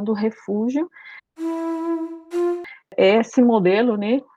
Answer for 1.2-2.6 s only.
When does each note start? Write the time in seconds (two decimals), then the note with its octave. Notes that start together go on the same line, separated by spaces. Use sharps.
1.38 E4
2.33 F4